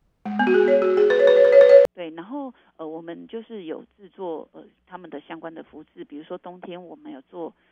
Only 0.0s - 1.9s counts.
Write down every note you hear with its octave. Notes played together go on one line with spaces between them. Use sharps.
G#3
B3
F#4
G#4
C#5
F#4
G#4
B4
C#5
B4
C#5
B4
C#5
B4
C#5